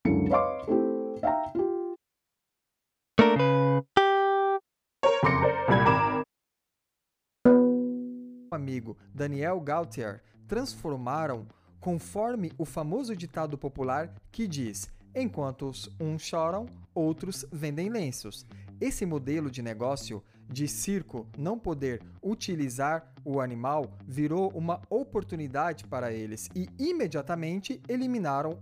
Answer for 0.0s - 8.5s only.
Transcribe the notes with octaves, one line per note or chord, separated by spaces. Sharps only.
C#2 F#2 D3 E4 A4 C#7
B4 C#5 D#5 F5 C6 D6
A3 C4 E4 G4
E5 F5 G5 A#5
F4 G4
A3 A#3 D4 A#4
C#3 B4
G4
A#4 C5 C#5
F#1 F2 C6 D6 A#6 C#7
A#4 C5 D5
C2 A#2 G3 B5 G#6
G#1 A#4 A#5 B5 D6 E7
B3